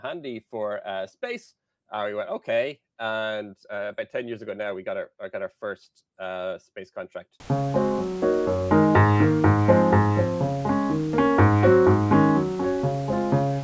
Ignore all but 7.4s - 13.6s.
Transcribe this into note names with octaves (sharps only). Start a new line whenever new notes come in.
C#3
G#3 C4 F#4
F#3
A#3 D#4 F#4 C#5
F#2
D#3 G#3 D#4 A#4
G#2
D#3 A#3
G#2
F3 G#3 C4 D#4
G#2
F3 C4
C#3
G#3 C#4
D#3
A#3
C#4
G#2
F#3 C4 F#4
G#2
D#3 G#3 C#4
F#3
C#4 F#4 C#5
C#3
G#3 C4 F4
C#3